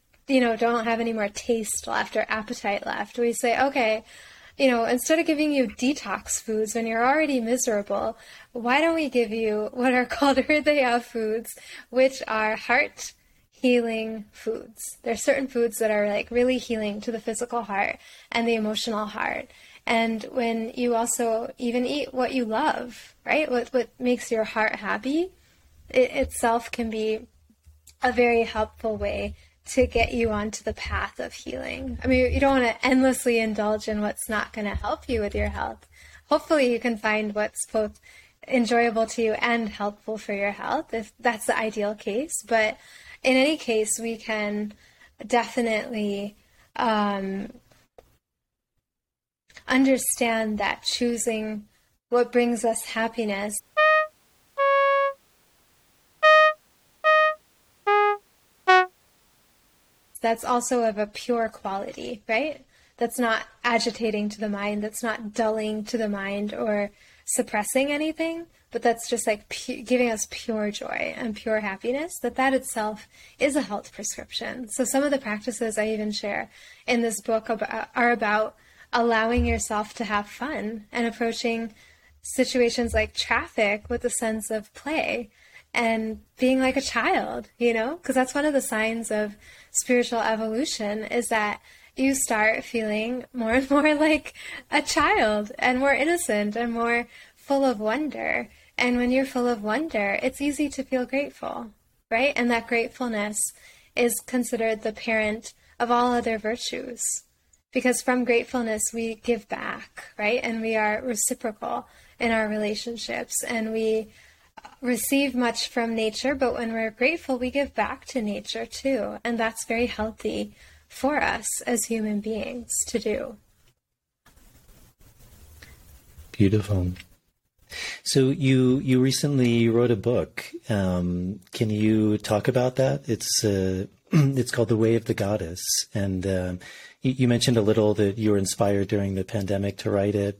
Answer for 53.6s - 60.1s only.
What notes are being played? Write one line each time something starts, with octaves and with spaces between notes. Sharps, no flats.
D#5
C#5
D#5
D#5
G#4
F#4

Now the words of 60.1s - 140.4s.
that's also of a pure quality, right? That's not agitating to the mind, that's not dulling to the mind or suppressing anything, but that's just like pu- giving us pure joy and pure happiness, that that itself is a health prescription. So some of the practices I even share in this book about, uh, are about allowing yourself to have fun and approaching situations like traffic with a sense of play and being like a child, you know? Because that's one of the signs of spiritual evolution is that you start feeling more and more like a child and more innocent and more full of wonder. And when you're full of wonder, it's easy to feel grateful, right? And that gratefulness is considered the parent of all other virtues because from gratefulness we give back, right? And we are reciprocal in our relationships and we receive much from nature, but when we're grateful, we give back to nature too. And that's very healthy for us as human beings to do. Beautiful. So you you recently wrote a book. Um, can you talk about that? It's uh, it's called The Way of the Goddess, and um, you, you, mentioned a little that you were inspired during the pandemic to write it.